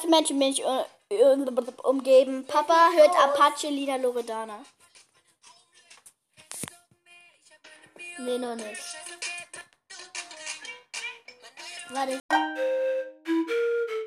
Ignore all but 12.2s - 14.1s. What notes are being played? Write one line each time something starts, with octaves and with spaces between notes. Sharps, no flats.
D#4 G5 A#5
C5
E4
A#4
A4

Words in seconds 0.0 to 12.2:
für Menschen bin ich äh, umgeben? Papa hört Apache, Lina Loredana. Nee, noch nicht. Warte